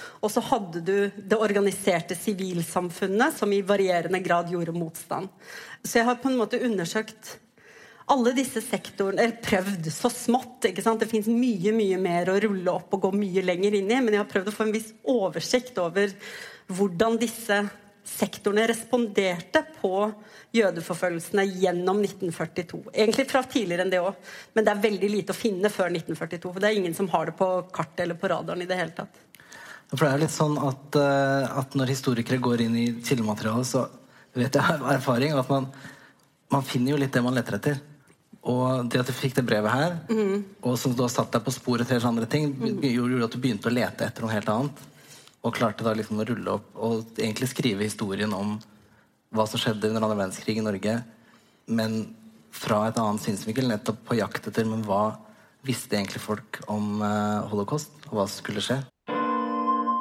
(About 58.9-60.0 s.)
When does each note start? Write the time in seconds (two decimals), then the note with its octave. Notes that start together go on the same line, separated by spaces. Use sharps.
59.09 A#3 D4 B4 C6